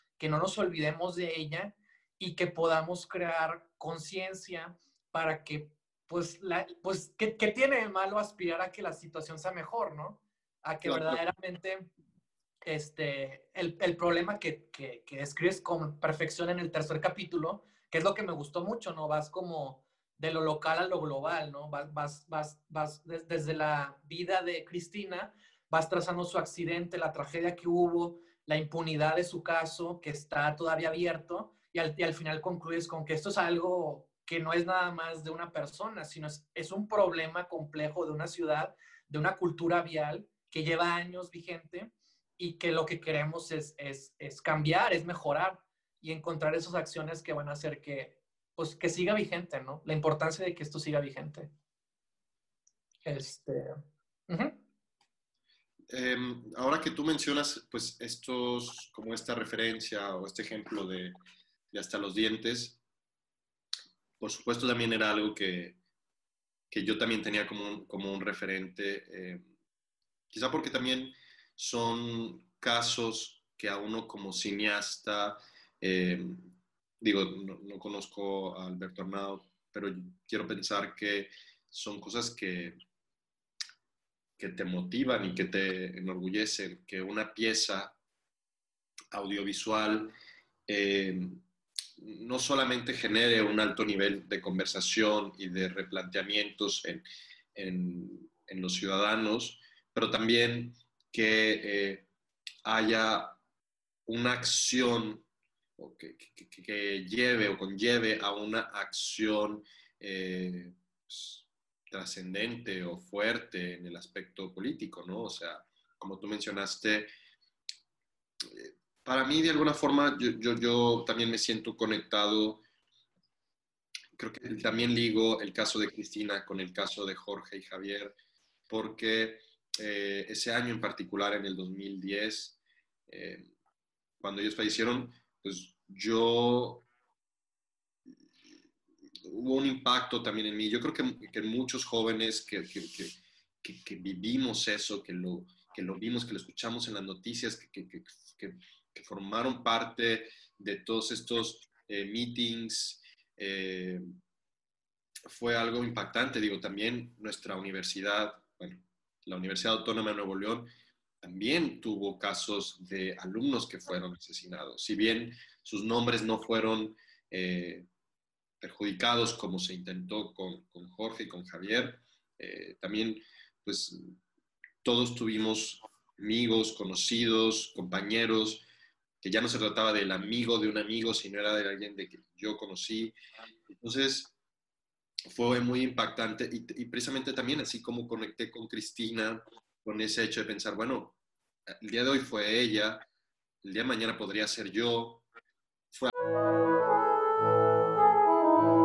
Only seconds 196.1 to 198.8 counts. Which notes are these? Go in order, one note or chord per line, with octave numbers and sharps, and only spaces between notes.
B4
A2 E3 C#5
D#5
B4
C#5
B4
A4
G#4
A4
A2 E3
G#4
E4
D#4
A2 E3 E4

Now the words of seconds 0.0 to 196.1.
que no nos olvidemos de ella y que podamos crear conciencia para que, pues, la, pues ¿qué, tiene de malo aspirar a que la situación sea mejor, ¿no? A que verdaderamente este, el, el problema que, que, describes con perfección en el tercer capítulo, que es lo que me gustó mucho, ¿no? Vas como de lo local a lo global, ¿no? Vas, vas, vas, vas desde la vida de Cristina, vas trazando su accidente, la tragedia que hubo, la impunidad de su caso, que está todavía abierto, y al, al final concluyes con que esto es algo que no es nada más de una persona, sino es, es un problema complejo de una ciudad, de una cultura vial que lleva años vigente y que lo que queremos es, es, es cambiar, es mejorar y encontrar esas acciones que van a hacer que, pues que siga vigente, ¿no? La importancia de que esto siga vigente. Este. Em, ahora que tú mencionas, pues, estos, como esta referencia o este ejemplo de, hasta los dientes, por supuesto también era algo que, que yo también tenía como un, como un referente, em, quizá porque también son casos que a uno como cineasta eh, digo, no, conozco a Alberto Arnado, pero quiero pensar que son cosas que, que te motivan y que te enorgullecen, que una pieza audiovisual eh, no solamente genere un alto nivel de conversación y de replanteamientos en, en, los ciudadanos, pero también que eh, haya una acción que, lleve o conlleve a una acción eh, pues, trascendente o fuerte en el aspecto político, ¿no? O sea, como tú mencionaste, eh, para mí de alguna forma yo, yo, yo, también me siento conectado, creo que también ligo el caso de Cristina con el caso de Jorge y Javier, porque eh, ese año en particular, en el 2010, eh, cuando ellos fallecieron, pues yo hubo un impacto también en mí. Yo creo que, que muchos jóvenes que, que, que, vivimos eso, que lo, que lo vimos, que lo escuchamos en las noticias, que, formaron parte de todos estos eh, meetings, eh, fue algo impactante. Digo, también nuestra universidad, la Universidad Autónoma de Nuevo León, también tuvo casos de alumnos que fueron asesinados. Si bien sus nombres no fueron eh, perjudicados como se intentó con, con Jorge y con Javier, eh, también pues todos tuvimos amigos, conocidos, compañeros, que ya no se trataba del amigo de un amigo, sino era de alguien de que yo conocí. Entonces, fue muy impactante y, y, precisamente también así como conecté con Cristina, con ese hecho de pensar, bueno, el día de hoy fue ella, el día de mañana podría ser yo, fue